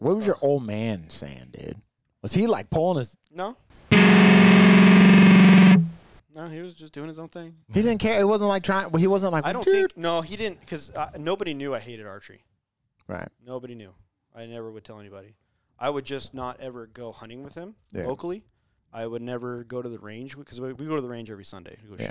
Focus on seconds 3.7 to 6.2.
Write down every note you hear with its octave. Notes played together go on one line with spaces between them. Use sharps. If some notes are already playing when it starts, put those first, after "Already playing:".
F#3 G#3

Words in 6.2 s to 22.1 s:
no, he was just doing his own thing. He didn't care. It wasn't like trying. Well, he wasn't like. I don't dude. think no, he didn't because uh, nobody knew I hated archery. Right. Nobody knew. I never would tell anybody. I would just not ever go hunting with him Yeah. locally. I would never go to the range because we we go to the range every Sunday to go Yeah.